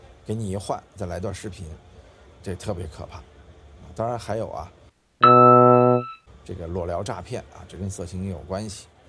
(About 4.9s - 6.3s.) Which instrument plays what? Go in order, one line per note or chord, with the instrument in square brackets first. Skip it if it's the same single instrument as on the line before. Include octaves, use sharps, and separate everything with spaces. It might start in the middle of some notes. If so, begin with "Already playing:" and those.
[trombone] B2 [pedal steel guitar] E6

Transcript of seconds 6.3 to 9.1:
这个裸聊诈骗啊，这跟色情也有关系，